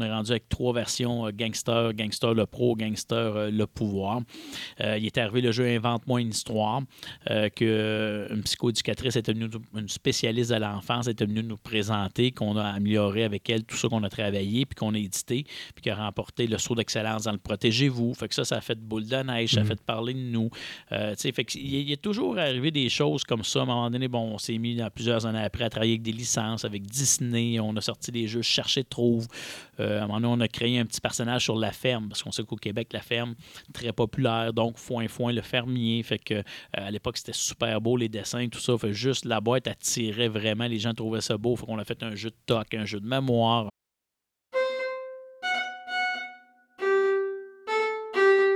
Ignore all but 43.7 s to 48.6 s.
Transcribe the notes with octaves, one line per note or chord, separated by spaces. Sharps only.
C5
F#5
F#5
G4
A4
G4